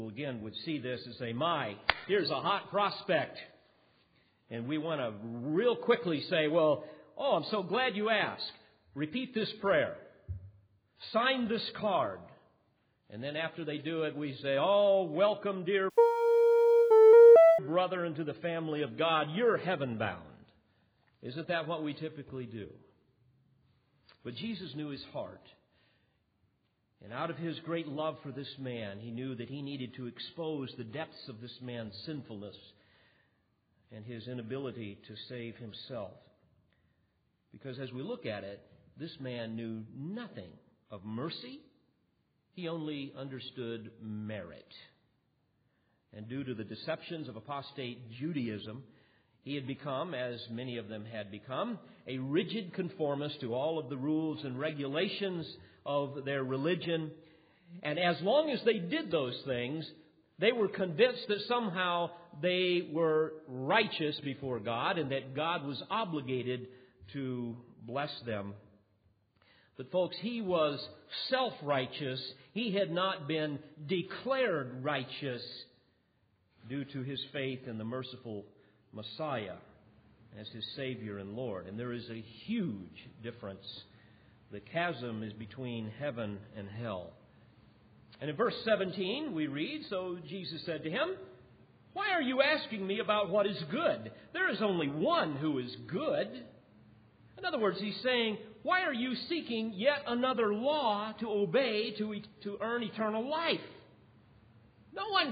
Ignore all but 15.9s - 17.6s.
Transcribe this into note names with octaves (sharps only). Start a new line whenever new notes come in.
A#4
A4
A#4
E5